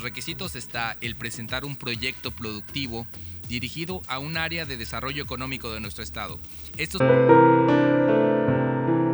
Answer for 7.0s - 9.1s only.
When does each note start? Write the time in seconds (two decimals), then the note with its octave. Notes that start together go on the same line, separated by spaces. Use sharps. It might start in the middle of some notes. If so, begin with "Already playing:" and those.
Already playing: C3 A3 C5
7.09 B4
7.28 E3 A#4
7.68 D4
8.08 A3
8.48 C3
8.87 E3